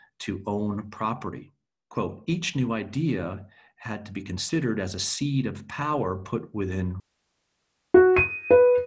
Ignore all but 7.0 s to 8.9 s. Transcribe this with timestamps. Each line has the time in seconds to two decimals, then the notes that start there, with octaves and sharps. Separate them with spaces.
7.94 F#4
8.16 D#7
8.51 B4